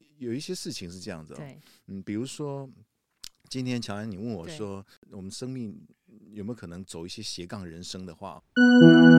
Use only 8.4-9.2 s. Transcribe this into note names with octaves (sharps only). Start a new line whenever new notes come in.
B3 F#6
E3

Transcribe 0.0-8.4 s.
有一些事情是这样子，哦，对，嗯，比如说今天乔安，你问我说，我们生命有没有可能走一些斜杠人生的话？